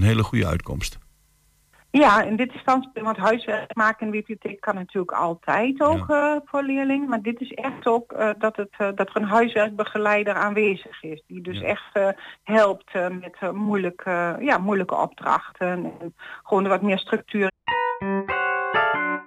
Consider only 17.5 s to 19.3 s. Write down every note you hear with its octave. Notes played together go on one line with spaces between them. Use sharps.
B4 A#5
G3
G4 C5 C#5 F#5
G#4 A4 D5 E5 F5
F#3 D4 C6 F#6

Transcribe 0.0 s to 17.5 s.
hele goede uitkomst. Ja, in dit standpunt, want huiswerk maken in de bibliotheek kan natuurlijk altijd ook eh, voor leerlingen. Maar dit is echt ook eh, dat, het, eh, dat er een huiswerkbegeleider aanwezig is. Die dus echt helpt met moeilijke, ja, moeilijke opdrachten. En gewoon er wat meer structuur